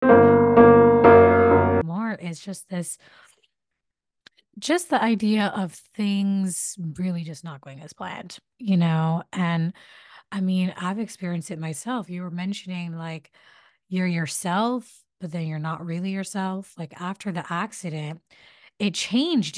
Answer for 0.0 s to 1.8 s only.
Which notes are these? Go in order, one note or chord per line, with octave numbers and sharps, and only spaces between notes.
C4
G1 A#3
G1 A#3
F#2 A#3
F#2